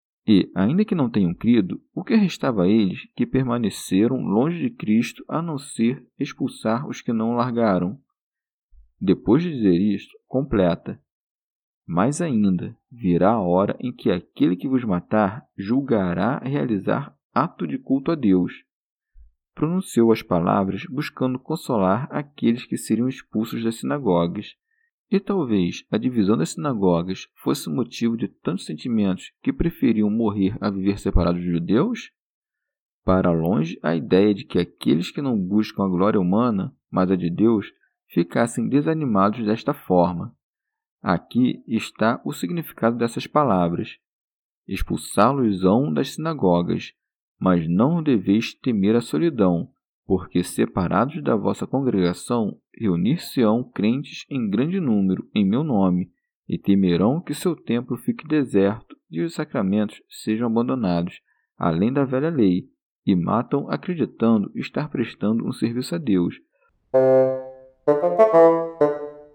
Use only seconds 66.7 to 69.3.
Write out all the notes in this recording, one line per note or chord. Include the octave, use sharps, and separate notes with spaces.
C3
D3
F3
A3
E3
D3